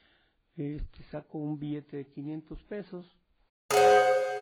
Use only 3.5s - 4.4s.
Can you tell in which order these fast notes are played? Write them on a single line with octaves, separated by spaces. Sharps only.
G#4 F#5 C5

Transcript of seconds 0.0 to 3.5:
Este, saco un billete de 500 pesos,